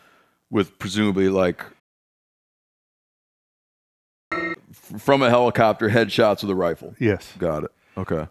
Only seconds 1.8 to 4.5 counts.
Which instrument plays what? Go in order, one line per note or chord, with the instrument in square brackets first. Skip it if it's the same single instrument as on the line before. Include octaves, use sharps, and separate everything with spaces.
[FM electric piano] E3 F3 [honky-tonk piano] E6 A#6 C7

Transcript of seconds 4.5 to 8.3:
from a helicopter, headshots with a rifle. Yes. Got it. Okay.